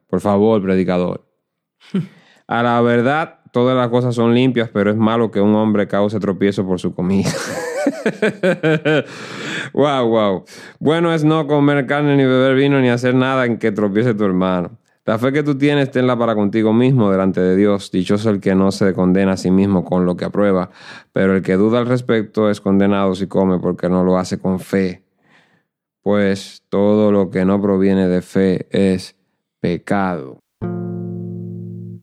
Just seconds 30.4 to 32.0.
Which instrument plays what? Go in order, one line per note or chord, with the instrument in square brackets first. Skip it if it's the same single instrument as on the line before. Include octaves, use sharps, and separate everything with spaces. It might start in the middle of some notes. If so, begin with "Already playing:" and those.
[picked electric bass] A2 F3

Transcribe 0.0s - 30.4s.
Por favor, predicador. A la verdad, todas las cosas son limpias, pero es malo que un hombre cause tropiezo por su comida. wow, wow. Bueno es no comer carne, ni beber vino, ni hacer nada en que tropiece tu hermano. La fe que tú tienes, tenla para contigo mismo delante de Dios. Dichoso el que no se condena a sí mismo con lo que aprueba, pero el que duda al respecto es condenado si come porque no lo hace con fe. Pues todo lo que no proviene de fe es pecado.